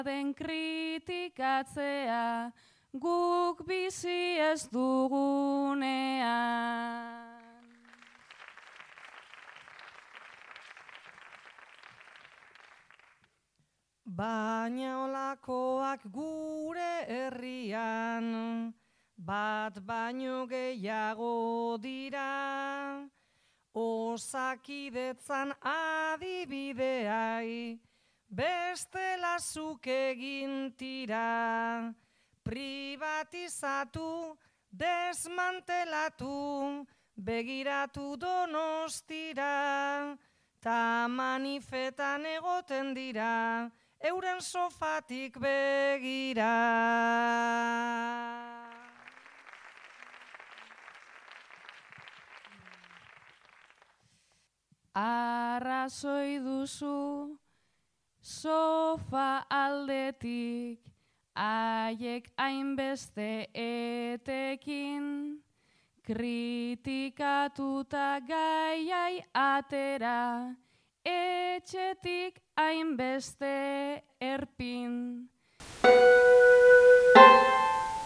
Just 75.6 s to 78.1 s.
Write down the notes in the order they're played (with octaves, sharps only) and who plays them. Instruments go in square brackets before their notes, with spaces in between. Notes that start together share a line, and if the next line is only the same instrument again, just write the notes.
[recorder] B4 [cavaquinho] F#5
[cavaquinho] C5 G5 A5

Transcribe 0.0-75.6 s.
den kritikatzea, guk bizi ez dugunean. Baina olakoak gure herrian, bat baino gehiago dira, osakidetzan adibideai, beste lasuk egin privatizatu, desmantelatu, begiratu donostira, ta manifetan egoten dira, euren sofatik begira. Arrazoi duzu sofa aldetik haiek hainbeste etekin. Kritikatuta gaiai atera etxetik hainbeste erpin.